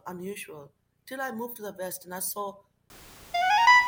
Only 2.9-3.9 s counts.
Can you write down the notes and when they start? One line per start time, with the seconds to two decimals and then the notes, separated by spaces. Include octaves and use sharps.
3.34 F5
3.42 F#5
3.50 G#5
3.58 A#5
3.67 B5